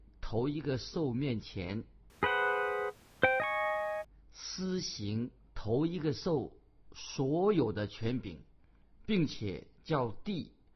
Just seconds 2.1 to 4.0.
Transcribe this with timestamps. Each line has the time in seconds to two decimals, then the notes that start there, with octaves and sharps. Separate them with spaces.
2.23 G#4 B4 C5 F#5
3.23 C5 G5
3.40 D#5 G#5 C#6